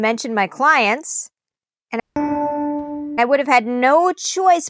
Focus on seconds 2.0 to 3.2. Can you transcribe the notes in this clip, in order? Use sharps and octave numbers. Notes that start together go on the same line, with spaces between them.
D4